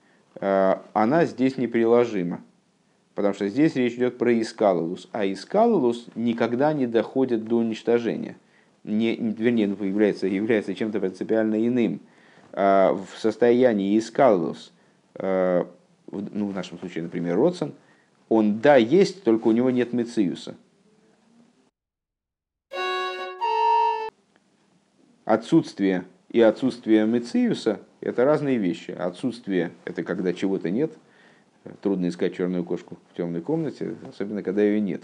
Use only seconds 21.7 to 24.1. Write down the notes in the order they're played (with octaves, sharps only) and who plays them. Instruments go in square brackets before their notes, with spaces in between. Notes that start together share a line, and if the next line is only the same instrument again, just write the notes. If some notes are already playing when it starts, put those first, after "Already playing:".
[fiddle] F#4 C#5
[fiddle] A4 [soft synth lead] A#5